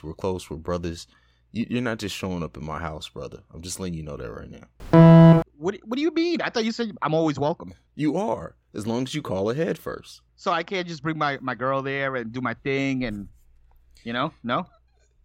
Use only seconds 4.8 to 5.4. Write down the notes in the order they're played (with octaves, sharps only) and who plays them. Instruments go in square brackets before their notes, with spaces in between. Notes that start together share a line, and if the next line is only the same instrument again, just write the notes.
[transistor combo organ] E3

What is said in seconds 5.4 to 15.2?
What What do you mean? I thought you said I'm always welcome. You are, as long as you call ahead first. So I can't just bring my my girl there and do my thing and you know no.